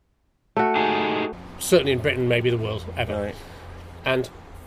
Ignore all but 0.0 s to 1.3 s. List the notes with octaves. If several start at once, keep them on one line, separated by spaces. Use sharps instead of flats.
A3 F#4
D#4 G4 G#4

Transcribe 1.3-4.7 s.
certainly in Britain, maybe the world ever. Right. And